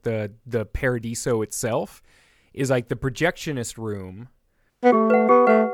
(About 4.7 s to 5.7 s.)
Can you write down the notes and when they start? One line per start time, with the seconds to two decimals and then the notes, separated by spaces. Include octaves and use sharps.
4.84 B3
4.92 A3 G4
5.10 B4 F#5
5.29 B3 G4
5.47 A3 B4 F#5